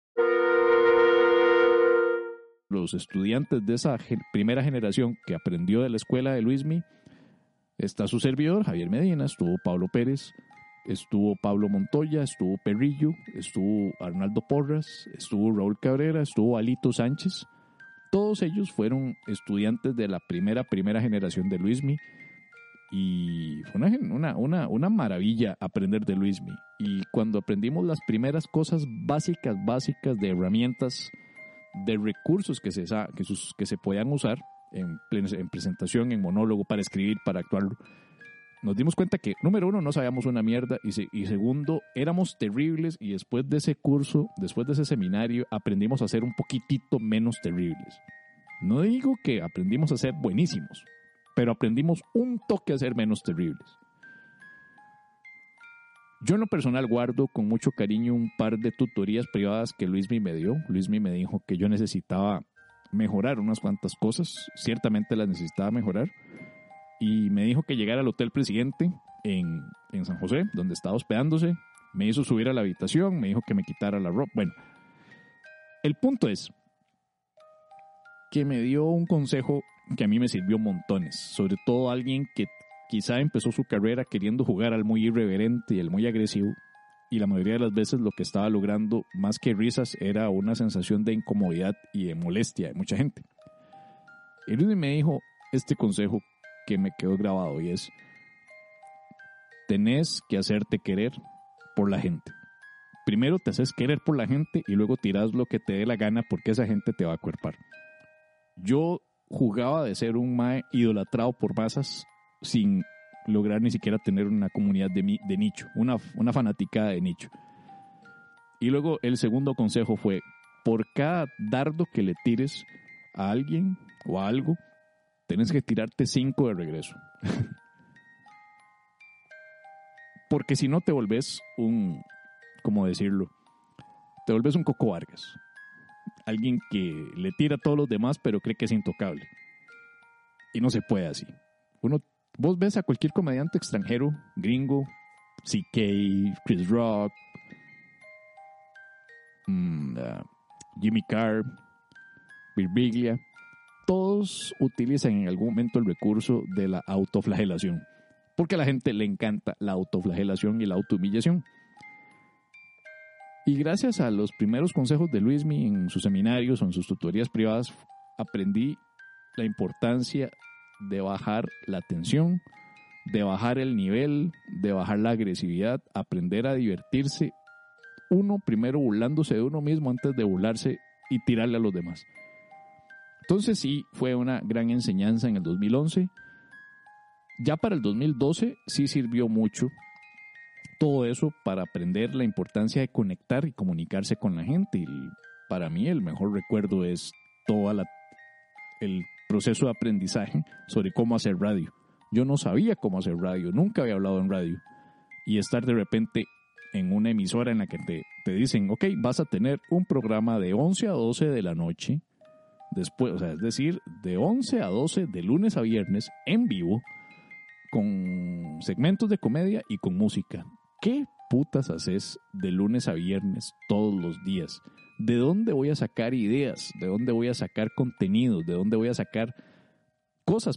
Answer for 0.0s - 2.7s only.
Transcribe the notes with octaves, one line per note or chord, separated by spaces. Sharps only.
B3 F4 A#4